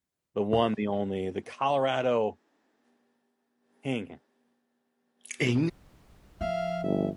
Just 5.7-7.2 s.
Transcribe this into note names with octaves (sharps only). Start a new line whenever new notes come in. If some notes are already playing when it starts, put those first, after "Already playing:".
F3 E5 F5 F6
G1 E5